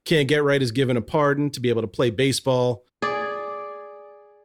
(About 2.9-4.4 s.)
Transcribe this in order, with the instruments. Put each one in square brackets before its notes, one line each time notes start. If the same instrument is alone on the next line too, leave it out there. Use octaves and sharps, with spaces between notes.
[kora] G#4 D5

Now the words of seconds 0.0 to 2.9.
Can't Get Right is given a pardon to be able to play baseball.